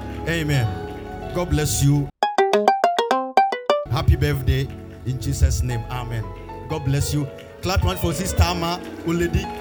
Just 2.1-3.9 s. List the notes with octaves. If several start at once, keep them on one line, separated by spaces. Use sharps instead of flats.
G#5
G4
G#3
G5
F5
A#4
C4
G5
B4
D5